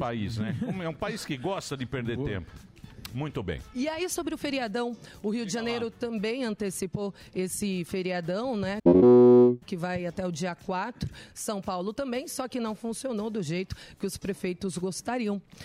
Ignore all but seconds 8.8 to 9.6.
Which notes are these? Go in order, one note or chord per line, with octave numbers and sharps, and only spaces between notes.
F2
F#2
B2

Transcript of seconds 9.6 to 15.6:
Que vai até o dia 4. São Paulo também, só que não funcionou do jeito que os prefeitos gostariam.